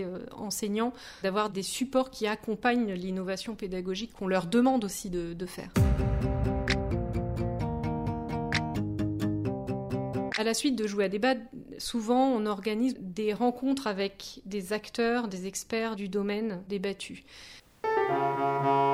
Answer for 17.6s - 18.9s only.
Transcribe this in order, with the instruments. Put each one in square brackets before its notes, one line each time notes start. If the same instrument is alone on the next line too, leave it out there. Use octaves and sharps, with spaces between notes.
[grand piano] A4
G4
[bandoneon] C#3 [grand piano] F4
[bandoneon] C#3
C#3